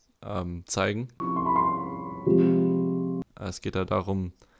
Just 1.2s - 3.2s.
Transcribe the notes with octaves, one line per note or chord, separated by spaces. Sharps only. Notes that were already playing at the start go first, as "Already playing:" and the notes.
Already playing: C3 F3 C#4 E4 C#6
C6
B5
C6
C3 F3 G#3